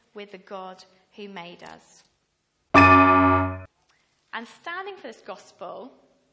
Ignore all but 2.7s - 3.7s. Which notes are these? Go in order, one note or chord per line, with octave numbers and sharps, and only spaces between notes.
F#2 D6 A6 D#7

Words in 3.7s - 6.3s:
And standing for this gospel,